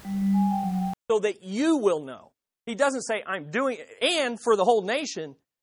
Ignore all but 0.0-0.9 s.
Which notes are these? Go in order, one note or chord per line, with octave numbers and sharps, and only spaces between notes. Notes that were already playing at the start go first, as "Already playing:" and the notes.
G3
G3
G#5
G5
F#3
G5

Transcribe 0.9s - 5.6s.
so that you will know. He doesn't say I'm doing it and for the whole nation,